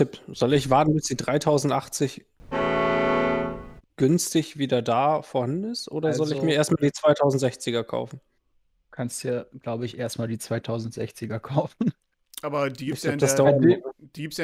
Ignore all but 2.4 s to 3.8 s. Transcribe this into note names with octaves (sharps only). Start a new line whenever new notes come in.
E2 B2 A3 C#4